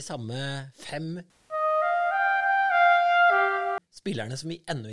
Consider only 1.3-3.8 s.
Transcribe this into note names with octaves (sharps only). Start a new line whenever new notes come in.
D#5
F5
G5
G5
F5
G4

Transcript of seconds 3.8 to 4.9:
spillerne som vi ennå